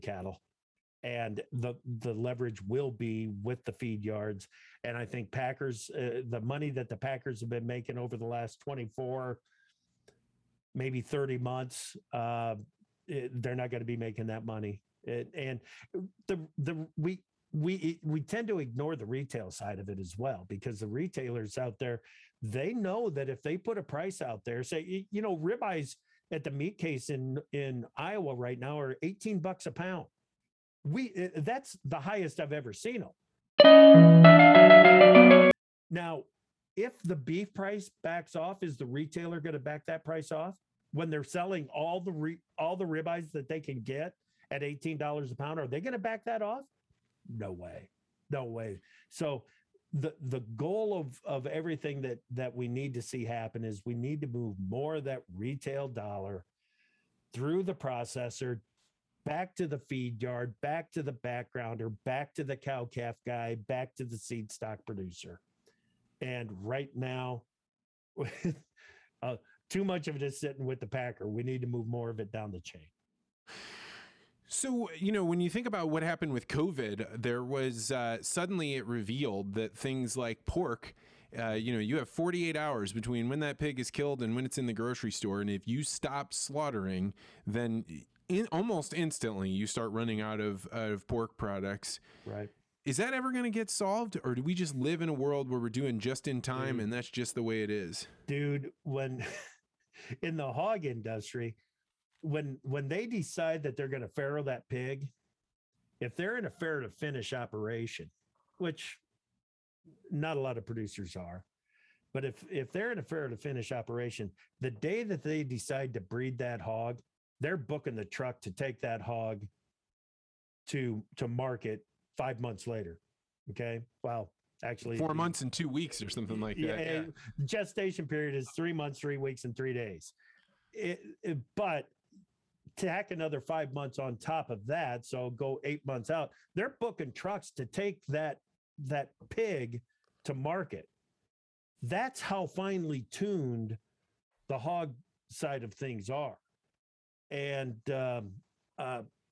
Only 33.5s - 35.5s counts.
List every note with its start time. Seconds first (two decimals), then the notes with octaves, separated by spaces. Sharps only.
33.60 D5
33.64 C#4 D#5
33.94 E3
34.24 D4 E5
34.39 F5
34.55 F#3 E5
34.70 E5
34.84 F#3 F5
35.01 D5
35.15 B3 D5
35.31 C#5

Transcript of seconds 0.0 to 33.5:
cattle and the the leverage will be with the feed yards. And i think packers uh, the money that the packers have been making over the last 24 maybe 30 months uh, it, they're not going to be making that money. It, and the the we we we tend to ignore the retail side of it as well because the retailers out there they know that if they put a price out there say you know ribeyes at the meat case in in Iowa right now are 18 bucks a pound we uh, that's the highest I've ever seen them.